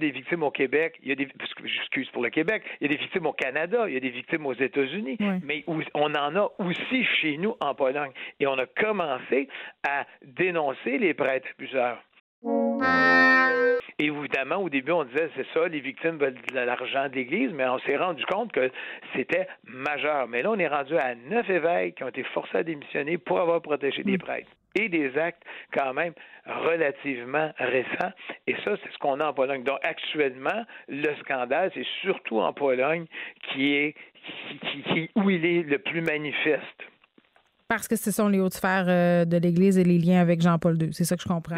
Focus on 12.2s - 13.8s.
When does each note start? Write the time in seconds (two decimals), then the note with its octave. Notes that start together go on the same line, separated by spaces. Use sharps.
12.45 A#3 C#4
12.82 F2 C4
13.46 B4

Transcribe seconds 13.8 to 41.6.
évidemment, au début, on disait c'est ça, les victimes veulent de l'argent de l'Église, mais on s'est rendu compte que c'était majeur. Mais là, on est rendu à neuf évêques qui ont été forcés à démissionner pour avoir protégé des mm. prêtres et des actes quand même relativement récents. Et ça, c'est ce qu'on a en Pologne. Donc, actuellement, le scandale, c'est surtout en Pologne qui est qui, où il est le plus manifeste. Parce que ce sont les hautes sphères euh, de l'Église et les liens avec Jean-Paul II. C'est ça que je comprends.